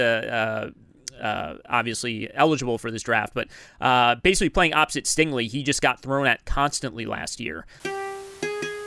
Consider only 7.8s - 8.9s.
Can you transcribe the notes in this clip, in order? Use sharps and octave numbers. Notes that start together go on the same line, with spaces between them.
G4
G#4
G#4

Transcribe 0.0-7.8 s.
uh, uh, obviously eligible for this draft, but uh, basically playing opposite Stingley, he just got thrown at constantly last year.